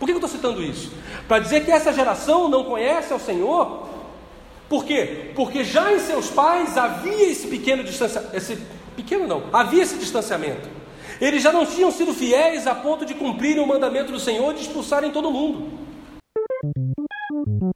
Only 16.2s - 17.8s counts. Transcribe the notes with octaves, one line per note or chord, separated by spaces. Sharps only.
A4
C5
D3
C3
D4
G#5
D4
G#2
F#3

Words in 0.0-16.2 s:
que eu estou citando isso? Para dizer que essa geração não conhece ao Senhor. Por quê? Porque já em seus pais havia esse pequeno distanciamento. Esse pequeno não, havia esse distanciamento. Eles já não tinham sido fiéis a ponto de cumprirem o mandamento do Senhor de expulsarem todo mundo.